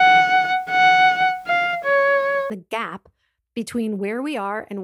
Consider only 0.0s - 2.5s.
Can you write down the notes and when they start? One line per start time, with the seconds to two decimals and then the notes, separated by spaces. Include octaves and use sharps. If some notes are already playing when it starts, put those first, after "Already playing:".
Already playing: F#5
0.70 F#5
1.47 F5
1.85 C#5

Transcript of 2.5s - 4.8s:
the gap between where we are and